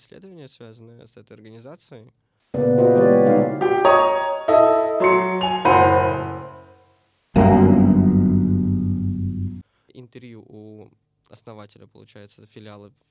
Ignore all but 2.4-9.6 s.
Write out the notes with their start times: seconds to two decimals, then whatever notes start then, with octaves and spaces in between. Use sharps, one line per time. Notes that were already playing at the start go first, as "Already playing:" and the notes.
2.54 A#2 C#3 A#3 B3 B4 D5
2.78 F4 F#4 B4 C5 D#5 F5
2.95 E3 G#3 B3 G4 C#5 D5
3.25 B2 D3 G3 D#4 A4 F5
3.61 G4 G5
3.85 C#5 D#5 A#5 D#6
4.48 E4 A4 D#5
5.00 F#3 C6 C#7
5.41 G#5 F7
5.65 F#1 A2 C5 F#5 B5 D#7
7.36 G1 F#2 A#3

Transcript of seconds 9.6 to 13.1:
Интервью у основателя, получается, филиала